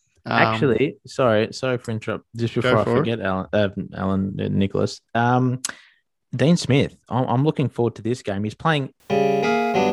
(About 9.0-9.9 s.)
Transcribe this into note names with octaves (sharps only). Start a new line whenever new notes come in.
C#3 G3
A#3 G#4 E5 F5
G2 F#3 B3 D4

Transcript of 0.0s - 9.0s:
Um, Actually, sorry, sorry for interrupt. Just before I it. forget, Alan, uh, Alan, uh, Nicholas, um, Dean Smith. I'm, I'm looking forward to this game. He's playing.